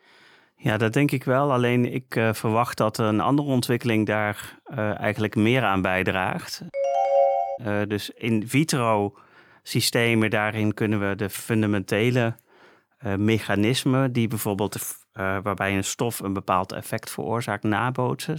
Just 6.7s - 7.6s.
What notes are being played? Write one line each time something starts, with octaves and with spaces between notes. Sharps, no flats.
C#5
F5
G5
C#5
F5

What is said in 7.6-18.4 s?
Uh, dus in vitro systemen, daarin kunnen we de fundamentele mechanismen die bijvoorbeeld waarbij een stof een bepaald effect veroorzaakt nabootsen.